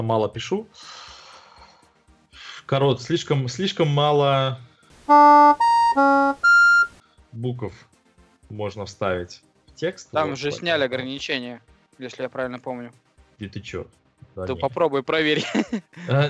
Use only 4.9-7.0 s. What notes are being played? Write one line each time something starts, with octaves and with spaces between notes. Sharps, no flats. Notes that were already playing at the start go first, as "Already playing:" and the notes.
D4
A#5
C#4
F6